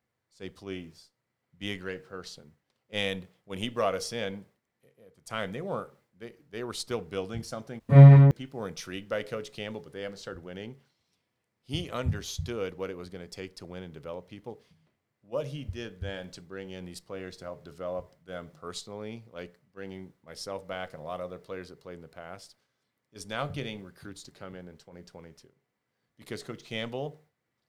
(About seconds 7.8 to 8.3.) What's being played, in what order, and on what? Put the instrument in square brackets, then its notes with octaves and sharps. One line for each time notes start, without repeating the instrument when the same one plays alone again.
[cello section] C#3